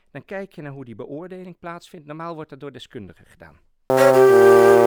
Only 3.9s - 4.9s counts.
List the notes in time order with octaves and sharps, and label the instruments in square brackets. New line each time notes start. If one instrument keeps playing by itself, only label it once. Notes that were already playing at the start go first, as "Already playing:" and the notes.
Already playing: [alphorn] C3
[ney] C#5
G4
[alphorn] A#2